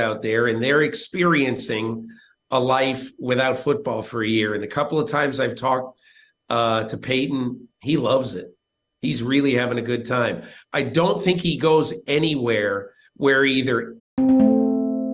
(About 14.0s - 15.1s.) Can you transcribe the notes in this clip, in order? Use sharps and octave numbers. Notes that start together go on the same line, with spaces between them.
C4
C4
A3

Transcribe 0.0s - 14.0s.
out there and they're experiencing a life without football for a year. And the couple of times I've talked uh, to Payton, he loves it. He's really having a good time. I don't think he goes anywhere where either